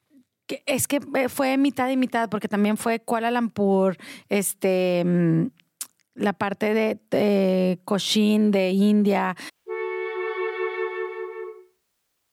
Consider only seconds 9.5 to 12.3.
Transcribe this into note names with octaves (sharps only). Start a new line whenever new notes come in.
F#4 A4